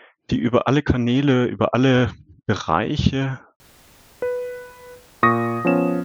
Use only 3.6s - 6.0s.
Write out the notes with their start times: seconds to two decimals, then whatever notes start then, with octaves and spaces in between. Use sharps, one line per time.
4.22 B4
5.23 A#2 C#6 D#6 A#6
5.65 F3 B3 C#4 E7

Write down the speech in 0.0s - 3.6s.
die über alle Kanäle, über alle Bereiche